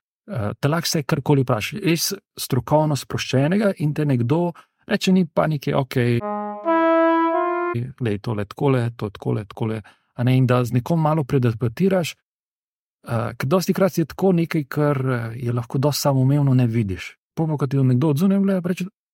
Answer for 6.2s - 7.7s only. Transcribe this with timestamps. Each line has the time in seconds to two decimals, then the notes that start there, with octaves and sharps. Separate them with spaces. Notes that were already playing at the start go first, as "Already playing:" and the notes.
Already playing: G#3
6.66 E4
7.34 F4